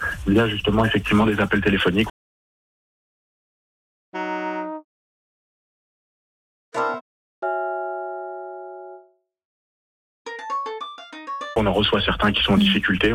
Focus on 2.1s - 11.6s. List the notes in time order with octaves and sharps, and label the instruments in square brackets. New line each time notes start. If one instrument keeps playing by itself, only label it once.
[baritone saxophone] F#3 [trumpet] D#4
[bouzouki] B3 C5 E5 [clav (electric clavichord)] C4 D4 E4 [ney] A#4
[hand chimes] F#4 C#5 E5 G#5 F6
[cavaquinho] A#4
A5
C#5
A4
D6
F5
D#4
C#5
D5